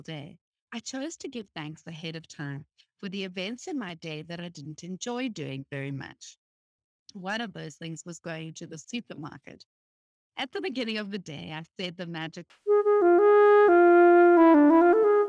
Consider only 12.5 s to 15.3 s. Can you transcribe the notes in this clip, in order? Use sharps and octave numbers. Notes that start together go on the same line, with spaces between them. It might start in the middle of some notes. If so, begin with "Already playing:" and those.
G#4
G#4
F4
G#4
F4
E4
D4
E4
F4
A4
G#4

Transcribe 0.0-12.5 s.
day, I chose to give thanks ahead of time for the events in my day that I didn't enjoy doing very much. One of those things was going to the supermarket. At the beginning of the day, I said the magic